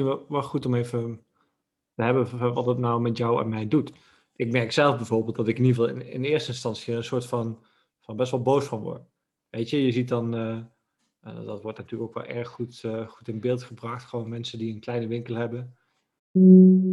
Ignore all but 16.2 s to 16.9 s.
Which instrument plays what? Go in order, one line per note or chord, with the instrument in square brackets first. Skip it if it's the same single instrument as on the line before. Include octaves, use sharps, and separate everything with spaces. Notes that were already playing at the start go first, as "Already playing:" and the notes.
[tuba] F#3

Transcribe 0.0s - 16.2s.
wel, wel, goed om even te hebben wat het nou met jou en mij doet. Ik merk zelf bijvoorbeeld dat ik in ieder geval in, in eerste instantie een soort van, van best wel boos van word. Weet je, je ziet dan, uh, dat wordt natuurlijk ook wel erg goed, uh, goed in beeld gebracht. Gewoon mensen die een kleine winkel hebben.